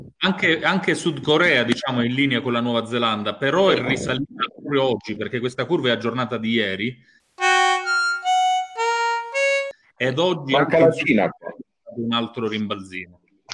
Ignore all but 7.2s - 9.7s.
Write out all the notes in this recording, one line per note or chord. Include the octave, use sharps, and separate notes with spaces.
F#4 G5
F6
F#5
A#4
C#5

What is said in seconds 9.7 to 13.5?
ed oggi Anche anche la Cina. un altro rimbalzino.